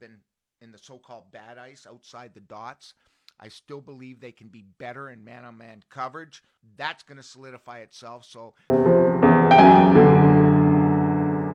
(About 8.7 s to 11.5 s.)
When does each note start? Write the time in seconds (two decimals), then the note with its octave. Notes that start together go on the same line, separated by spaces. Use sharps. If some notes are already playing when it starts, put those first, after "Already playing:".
Already playing: E2 C3
8.86 F3
9.22 E2
9.51 G5
9.58 F#2 G#5
9.95 D3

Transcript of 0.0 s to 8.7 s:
been in the so called bad ice outside the dots. I still believe they can be better in man on man coverage. That's going to solidify itself. So